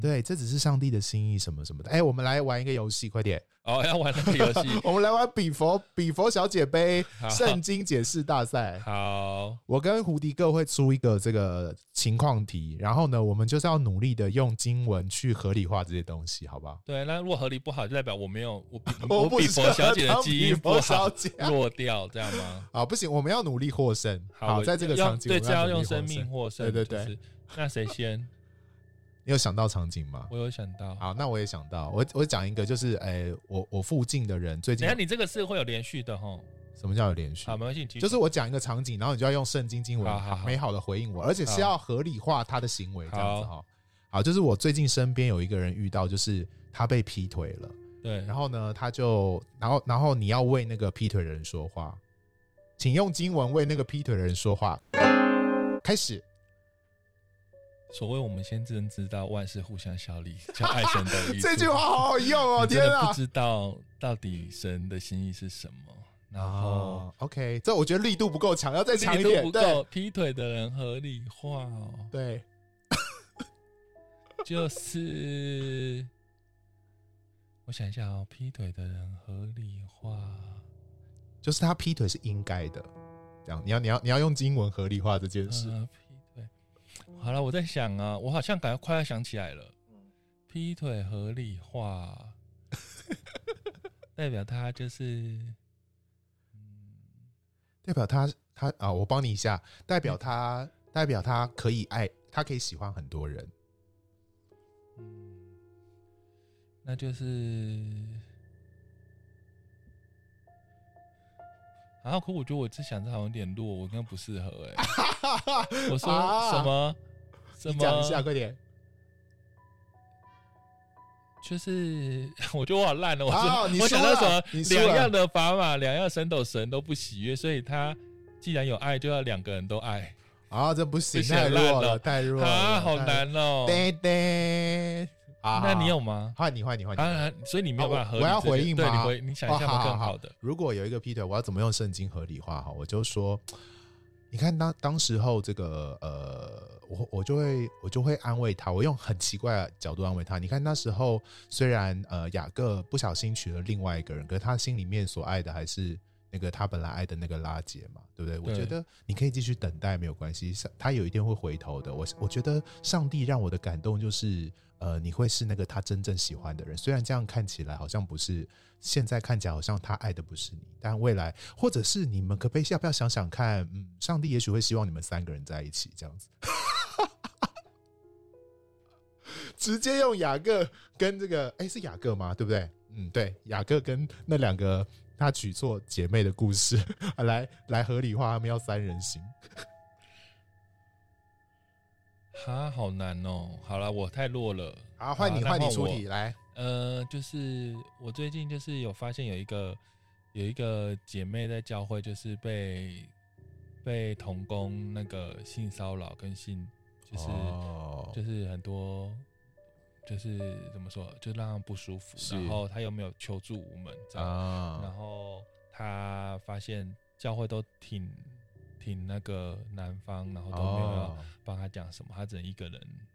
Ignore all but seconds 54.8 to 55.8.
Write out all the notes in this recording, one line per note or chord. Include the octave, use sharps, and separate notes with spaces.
G#3 C4 D4 C#5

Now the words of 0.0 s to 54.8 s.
对，这只是上帝的心意，什么什么的。哎，我们来玩一个游戏，快点！哦，要玩那个游戏， 我们来玩比佛比佛小姐杯圣经解释大赛。好，我跟胡迪哥会出一个这个情况题，然后呢，我们就是要努力的用经文去合理化这些东西，好不好？对，那如果合理不好，就代表我没有我比 我比佛小姐的基因不好，弱掉，这样吗？啊，不行，我们要努力获胜。好，在这个场景，对，只要用生命获胜。对对对，那谁先？你有想到场景吗？我有想到。好，那我也想到。我我讲一个，就是诶，我我附近的人最近，你看你这个是会有连续的齁？什么叫有连续？好，没关系，就是我讲一个场景，然后你就要用圣经经文美好的回应我，而且是要合理化他的行为，这样子哈。好，就是我最近身边有一个人遇到，就是他被劈腿了。对，然后呢，他就，然后然后你要为那个劈腿的人说话。请用经文为那个劈腿的人说话。